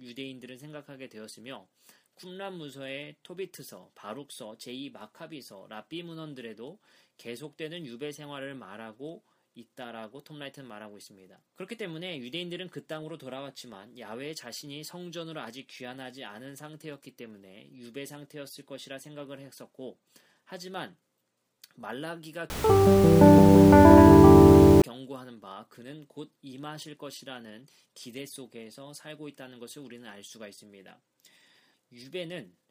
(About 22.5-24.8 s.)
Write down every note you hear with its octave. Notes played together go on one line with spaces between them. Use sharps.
A4
G2 G4
G3
E3
G2 D4
G2
G3
E2 D4
E4
G3
E4
D3 G4
A4
E2 G4